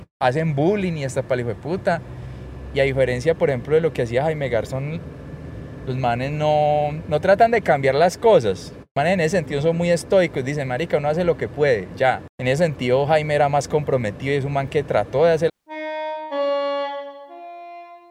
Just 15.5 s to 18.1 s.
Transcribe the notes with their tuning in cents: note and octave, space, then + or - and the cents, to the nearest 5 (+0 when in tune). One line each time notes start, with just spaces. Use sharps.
D#4 -5
C#4 +30
F4 -15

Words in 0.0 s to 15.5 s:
hacen bullying y hasta palijo de puta. Y a diferencia, por ejemplo, de lo que hacía Jaime Garzón, los manes no, no tratan de cambiar las cosas. Los manes en ese sentido son muy estoicos, dicen, marica, uno hace lo que puede, ya. En ese sentido, Jaime era más comprometido y es un man que trató de hacer